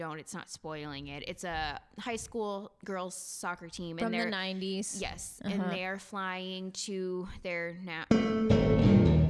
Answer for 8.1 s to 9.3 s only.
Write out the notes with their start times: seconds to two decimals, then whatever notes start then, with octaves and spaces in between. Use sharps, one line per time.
8.11 A3
8.49 D#1 G#1 A3
8.82 B1 G2 A#2 D#3
9.05 D#2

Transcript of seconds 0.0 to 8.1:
don't, it's not spoiling it. It's a high school girls soccer team, From and the they're 90s. Yes, and they're flying to their na-